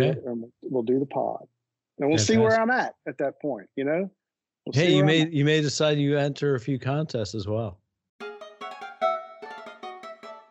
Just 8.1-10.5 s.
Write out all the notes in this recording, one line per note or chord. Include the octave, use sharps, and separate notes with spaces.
G#4 D#5 F5
D#5
C#5 E5 F#5
G#5
F5 G5
F#4 E5 F#5
A4 D5 F5 F#5
E5
D#5 F5
F#4 D#5
E5
A4 D5 E5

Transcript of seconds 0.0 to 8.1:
do it, and we'll, we'll, do the pod, and we'll Fantastic. see where I'm at at that point. You know. We'll hey, you may you may decide you enter a few contests as well.